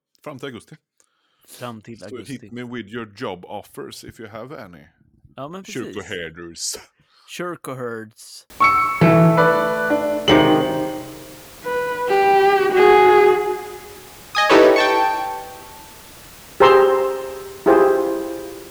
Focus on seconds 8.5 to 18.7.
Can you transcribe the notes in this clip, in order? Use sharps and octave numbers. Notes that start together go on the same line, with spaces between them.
C#6 E6 C#7
E3 A3
B4 D5
D4
C3 D#3 G#3 F#7
B4
G4
F#4 G#4
D#5 G#5 D#6
D#4 E4 G4 A4 B4 C#5
G5 A5 C#6
G4 G#4 C5 A#5 C6 E6
E4 F4 G4 G#4 C5